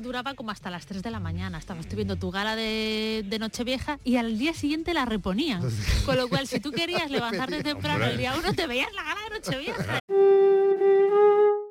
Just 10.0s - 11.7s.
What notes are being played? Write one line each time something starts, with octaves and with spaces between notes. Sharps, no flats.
G4
G4
G#4